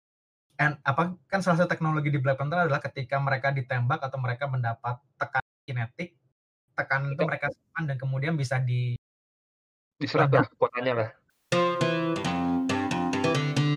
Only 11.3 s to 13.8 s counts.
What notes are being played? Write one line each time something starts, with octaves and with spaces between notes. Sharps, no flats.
F3
E3
G2
F2
G2
F2
G2
E3
D3
D3